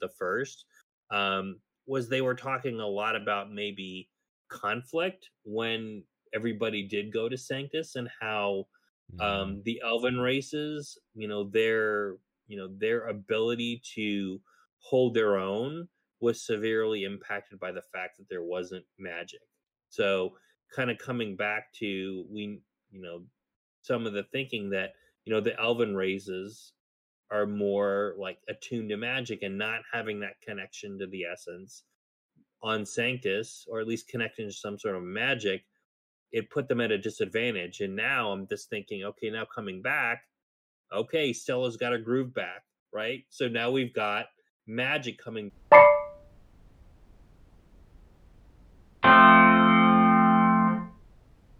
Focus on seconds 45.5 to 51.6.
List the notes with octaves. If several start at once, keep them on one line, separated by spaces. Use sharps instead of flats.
D5 A5 B5 D6 C7 C#7
F3 A3 C4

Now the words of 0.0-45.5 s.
the first um was they were talking a lot about maybe conflict when everybody did go to sanctus and how Mhm. um the elven races you know their you know their ability to hold their own was severely impacted by the fact that there wasn't magic so kind of coming back to we you know some of the thinking that you know the elven races are more like attuned to magic and not having that connection to the essence on sanctus or at least connecting to some sort of magic it put them at a disadvantage. And now I'm just thinking, okay, now coming back, okay, Stella's got her groove back, right? So now we've got magic coming